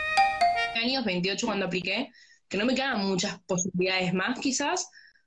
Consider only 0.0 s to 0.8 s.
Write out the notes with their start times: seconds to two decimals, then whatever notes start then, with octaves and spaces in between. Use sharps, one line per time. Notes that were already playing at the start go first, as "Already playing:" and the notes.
Already playing: D#5
0.17 G5
0.41 F5
0.57 A#4